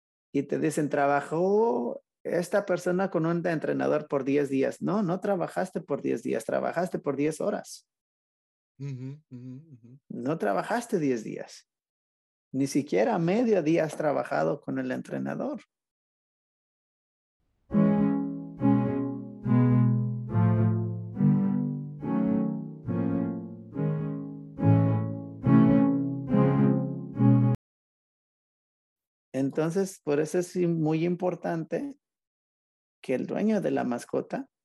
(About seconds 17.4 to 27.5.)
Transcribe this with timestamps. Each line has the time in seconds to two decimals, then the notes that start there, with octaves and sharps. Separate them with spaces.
17.73 E3 G#3 C#4
18.59 B2 G#3 C#4
19.45 B2 G#3 B3
20.30 A2 F3 A3
21.16 D3 G3 B3
22.02 D#3 F#3 A3 C#4
22.87 A2 F3 A#3 C#4
23.73 D#3 G#3 C#4
24.59 A2 E3 G#3 C#4
25.45 C3 E3 A3 C#4
26.30 C#3 F3 G#3 C4
27.15 B2 G#3 C#4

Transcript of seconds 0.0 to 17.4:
y te dicen, trabajó esta persona con un entrenador por 10 días. No, no trabajaste por 10 días, trabajaste por 10 horas. No trabajaste 10 días. Ni siquiera medio día has trabajado con el entrenador.